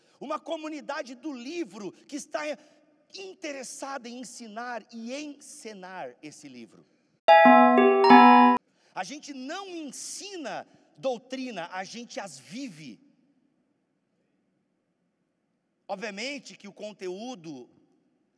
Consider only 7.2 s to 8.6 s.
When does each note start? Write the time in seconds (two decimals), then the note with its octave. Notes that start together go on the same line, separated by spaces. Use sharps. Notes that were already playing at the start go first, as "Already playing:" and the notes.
7.28 E5 G#5
7.45 B3
7.78 G4
8.04 A#5
8.09 B3 G#5 B5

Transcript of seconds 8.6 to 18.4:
A gente não ensina doutrina, a gente as vive. Obviamente que o conteúdo,